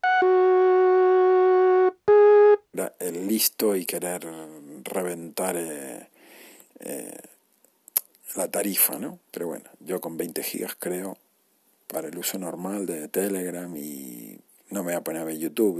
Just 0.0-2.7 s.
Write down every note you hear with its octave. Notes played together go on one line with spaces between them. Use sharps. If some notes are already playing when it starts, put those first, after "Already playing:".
F#5
F#4
G#4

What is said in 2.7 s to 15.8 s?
el, listo y querer reventar eh, eh, la tarifa, ¿no? Pero bueno, yo con 20 gigas creo para el uso normal de Telegram y no me voy a poner a ver YouTube